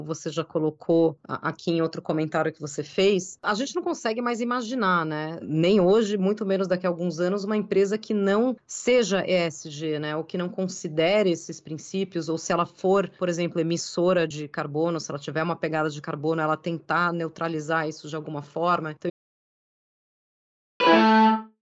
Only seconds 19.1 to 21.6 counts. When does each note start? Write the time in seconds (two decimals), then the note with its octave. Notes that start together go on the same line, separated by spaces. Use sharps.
20.81 B4
20.87 E4
20.92 A3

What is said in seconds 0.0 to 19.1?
você já colocou aqui em outro comentário que você fez, a gente não consegue mais imaginar, né? Nem hoje, muito menos daqui a alguns anos, uma empresa que não seja ESG, né? Ou que não considere esses princípios, ou se ela for, por exemplo, emissora de carbono, se ela tiver uma pegada de carbono, ela tentar neutralizar isso de alguma forma. Então,